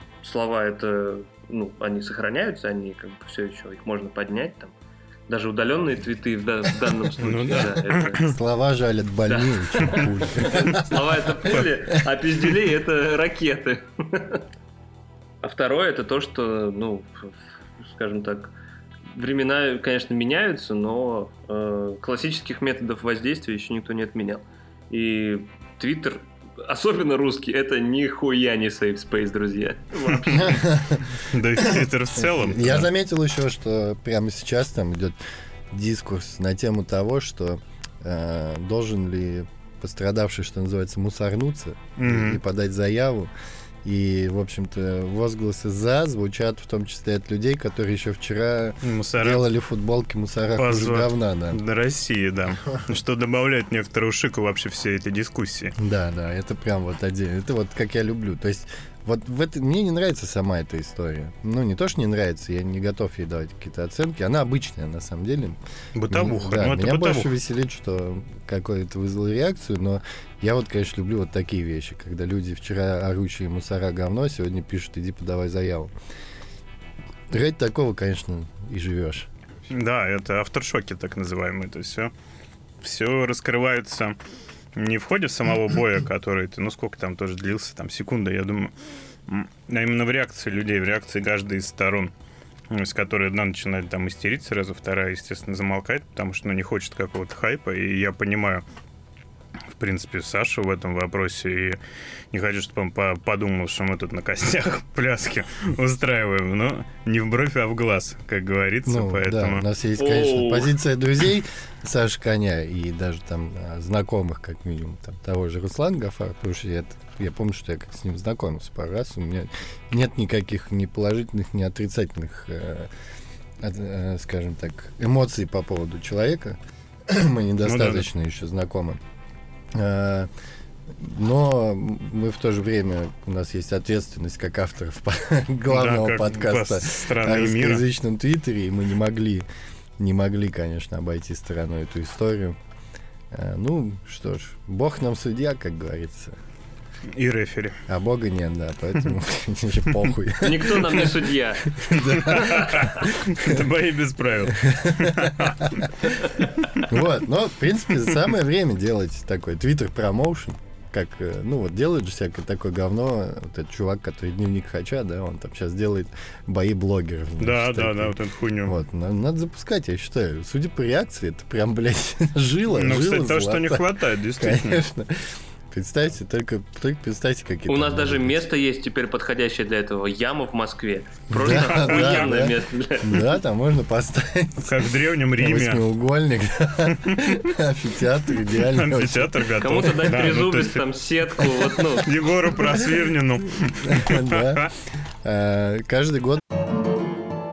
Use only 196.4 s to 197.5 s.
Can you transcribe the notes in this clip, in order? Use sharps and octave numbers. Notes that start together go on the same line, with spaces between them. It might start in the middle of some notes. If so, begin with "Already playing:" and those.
F#2 D#3 F3 C#5 A5
D3 F#3 A3 A#3
D#3 F3 F#3 A4 A#4 C#5
B3 E4 F4 G#4
F5
E3 D5 A5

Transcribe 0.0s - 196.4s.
слова это, ну, они сохраняются, они как бы все еще, их можно поднять там. Даже удаленные твиты в, да- в данном случае, Ну да. да, это- Слова жалят больнее, чем пули. Слова это пули, а пиздюлей это ракеты. А второе это то, что, ну, скажем так, времена, конечно, меняются, но э, классических методов воздействия еще никто не отменял. И Твиттер, особенно русский, это нихуя не safe space, друзья. Да и Твиттер в целом. Я заметил еще, что прямо сейчас там идет дискурс на тему того, что э, должен ли пострадавший, что называется, мусорнуться и подать заяву. И, в общем-то, возгласы «за» звучат в том числе от людей, которые еще вчера Мусора делали футболки «Мусора Позор. говна», да. до России, да. Что добавляет некоторую шику вообще всей этой дискуссии. Да, да, это прям вот отдельно. Это вот как я люблю. То есть вот в это, мне не нравится сама эта история. Ну, не то, что не нравится, я не готов ей давать какие-то оценки. Она обычная, на самом деле. Бытовуха. Да, ну, меня больше бытовуха. веселит, что какое-то вызвало реакцию, но я вот, конечно, люблю вот такие вещи, когда люди вчера орущие мусора говно, сегодня пишут, иди подавай заяву. Ради такого, конечно, и живешь. Да, это авторшоки так называемые. То есть все, все раскрывается не в ходе самого боя, который, ты, ну сколько там тоже длился, там секунда, я думаю, а именно в реакции людей, в реакции каждой из сторон, с которой одна начинает там истерить сразу, вторая, естественно, замолкает, потому что ну, не хочет какого-то хайпа, и я понимаю, принципе, Сашу в этом вопросе, и не хочу, чтобы он по- подумал, что мы тут на костях пляски устраиваем, но не в бровь, а в глаз, как говорится, Ну, да, поэтому... у нас есть, конечно, позиция друзей Саши Коня и даже там а, знакомых, как минимум, там того же Руслана Гафар, потому что я, я помню, что я как с ним знакомился пару раз, у меня нет никаких ни положительных, ни отрицательных, э, э, скажем так, эмоций по поводу человека. Мы недостаточно еще знакомы. Э, Но мы в то же время, у нас есть ответственность как авторов главного Да, как подкаста о русскоязычном твиттере, и мы не могли, не могли, конечно, обойти стороной эту историю. Э, Ну, что ж, бог нам судья, как говорится. И рефери. А бога нет, да, поэтому похуй. Никто нам не судья. Это бои без правил. Вот, но, в принципе, самое время делать такой твиттер промоушен. Как, э, ну вот делают же всякое такое говно. Вот этот чувак, который дневник Хача, да, он там сейчас делает бои блогеров. значит, Да, да, да, вот эту хуйню. Вот, на- надо запускать, я считаю. Судя по реакции, это прям, блядь, жила, Ну, жила кстати, то, что не хватает, действительно. Конечно. Представьте, только, только представьте, какие У нас даже место есть теперь подходящее для этого. Яма в Москве. Просто да, охуенное да. место для Да, там можно поставить Как в Древнем Риме. восьмиугольник, амфитеатр, идеально. Амфитеатр готов. Кому-то дать Да, ну, трезубец, там сетку, ну. Егору Просвирнину. Да. А, Каждый год